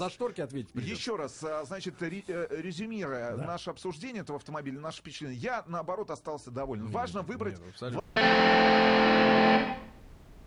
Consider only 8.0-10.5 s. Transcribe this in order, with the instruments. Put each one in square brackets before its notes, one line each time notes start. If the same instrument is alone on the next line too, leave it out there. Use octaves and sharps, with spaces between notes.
[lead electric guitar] A3 C4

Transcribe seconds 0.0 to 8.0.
за шторки ответить придется. Еще раз, а, значит, э, резюмируя наше обсуждение этого автомобиля, наше впечатление, я, наоборот, остался доволен. важно, выбрать, нет, абсолютно.